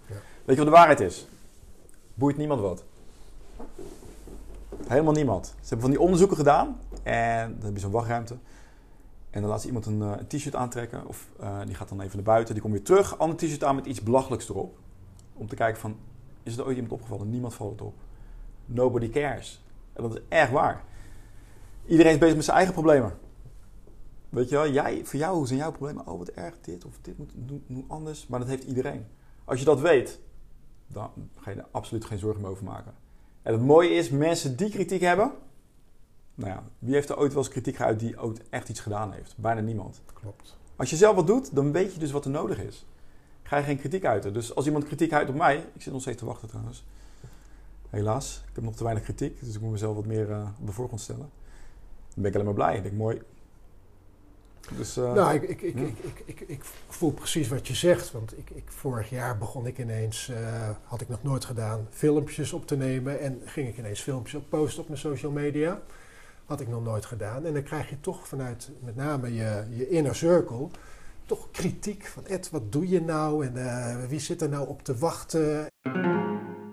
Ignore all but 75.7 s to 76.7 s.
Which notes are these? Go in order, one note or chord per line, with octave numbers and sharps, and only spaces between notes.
C3
F#3
F3
G#2